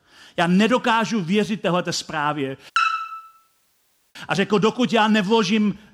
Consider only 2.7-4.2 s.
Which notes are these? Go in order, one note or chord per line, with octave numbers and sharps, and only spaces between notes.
E6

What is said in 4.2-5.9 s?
A řekl, dokud já nevložím